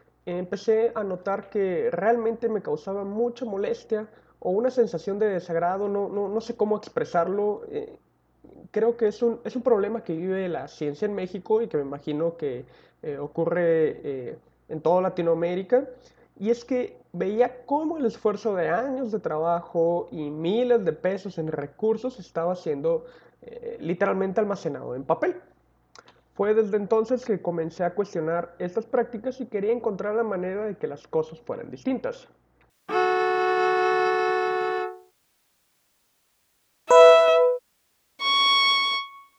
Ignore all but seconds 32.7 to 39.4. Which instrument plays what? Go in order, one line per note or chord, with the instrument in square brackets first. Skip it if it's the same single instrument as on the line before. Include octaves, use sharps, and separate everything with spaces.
[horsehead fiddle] F#4 A4
[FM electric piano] B4 [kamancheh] E5
[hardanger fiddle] C#6